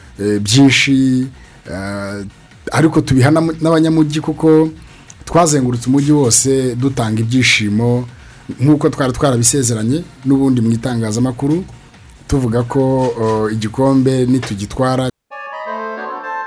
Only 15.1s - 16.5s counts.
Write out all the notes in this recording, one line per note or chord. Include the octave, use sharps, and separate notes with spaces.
C#5 D5 G#5
D#5 A#5 B5
A3 C5
B3 D4 F#4 C5 C#5
A4
C5 A5